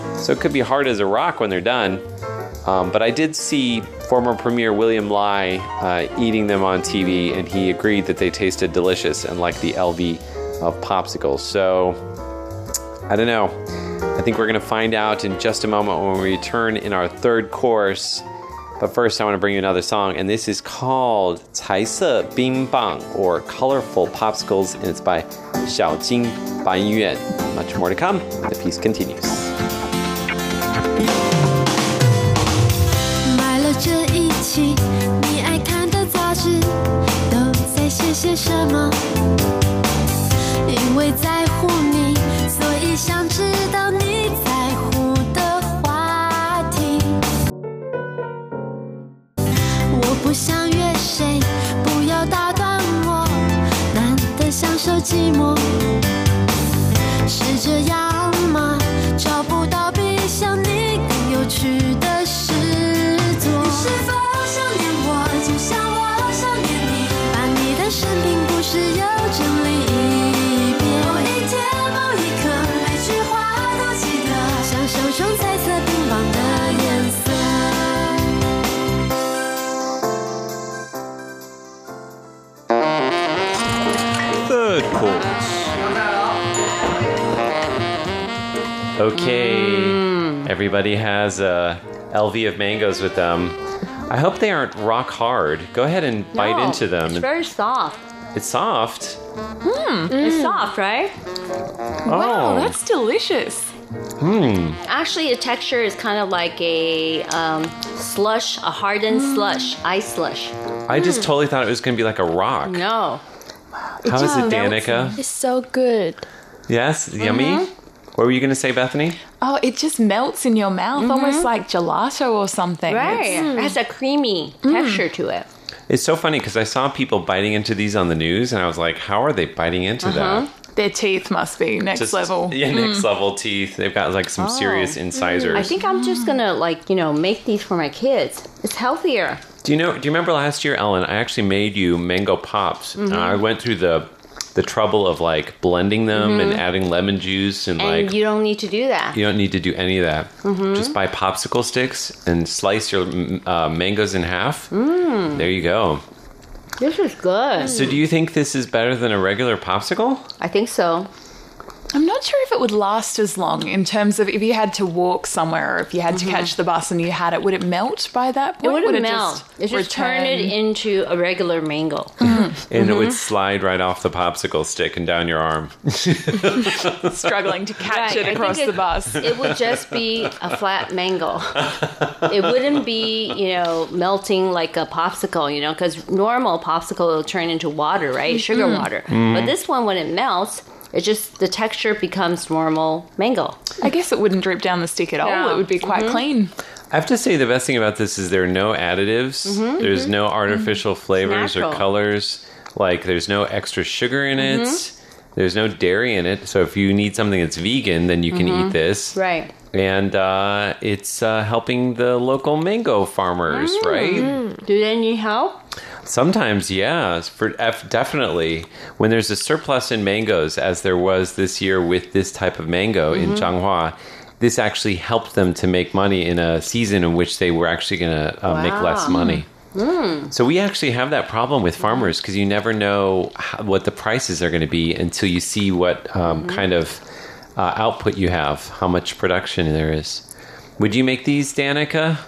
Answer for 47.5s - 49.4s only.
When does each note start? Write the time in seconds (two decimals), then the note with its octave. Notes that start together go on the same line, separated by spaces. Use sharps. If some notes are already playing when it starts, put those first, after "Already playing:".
Already playing: D3 F#3 A#3
47.63 A4
47.82 C5
47.93 D3 F#3 A#3 B4
48.18 B4
48.22 A#4
48.51 C#3 F#3 A3 C4 A#4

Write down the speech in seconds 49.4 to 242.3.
我不想约谁，不要打断我，难得享受寂寞。是这样吗？Okay, everybody has a LV of mangoes with them. I hope they aren't rock hard. Go ahead and bite No, into them. It's very soft. It's soft. Hmm, It's soft, right? Wow, Oh. that's delicious. Hmm. Actually, the texture is kind of like a um, slush, a hardened slush, ice slush. I just totally thought it was going to be like a rock. No. How is it, Danica? It's so good. Yes, yummy. Mm-hmm. What were you going to say, Bethany? Oh, it just melts in your mouth, almost like gelato or something. Mm-hmm. Right. It's- It has a creamy texture to it. It's so funny because I saw people biting into these on the news, and I was like, "How are they biting into that?" Their teeth must be next Just- level. Yeah, next Mm. level teeth. They've got like some serious incisors. I think I'm just gonna like you know make these for my kids. It's healthier. Do you know? Do you remember last year, Ellen? I actually made you mango pops. Mhm. Uh, I went through the the trouble of like blending them and Mhm. adding lemon juice and, And like you don't need to do that. you don't need to do any of that. Mhm. Just buy popsicle sticks and slice your uh, mangoes in half. Mm, There you go. this is good. So, do you think this is better than a regular popsicle? I think so. I'm not sure if it would last as long in terms of if you had to walk somewhere or if you had to Mhm. catch the bus and you had it, would it melt by that It point? wouldn't would melt. It just turn it into a regular mango. And it Mhm. would slide right off the popsicle stick and down your arm. struggling to catch Right, it across it- the bus. It would just be a flat mango. It wouldn't be, you know, melting like a popsicle, you know, because normal popsicle will turn into water, right? Sugar Mhm. water. But this one, when it melts, it just the texture becomes normal mango. I guess it wouldn't drip down the stick at all. Yeah. It would be quite Mhm. clean. I have to say the best thing about this is there are no additives. Mhm, There's mhm. no artificial flavors or colors. Like there's no extra sugar in it. Mhm. There's no dairy in it. So if you need something that's vegan, then you can eat this. Right. And uh, it's uh, helping the local mango farmers, right? Mm. Do they need help? Sometimes, yeah, for F, definitely. When there's a surplus in mangoes, as there was this year with this type of mango in Mhm. Changhua, this actually helped them to make money in a season in which they were actually going to uh, make less money. Mm. So we actually have that problem with farmers because you never know how, what the prices are going to be until you see what um, Mhm. kind of uh, output you have, how much production there is. Would you make these, Danica?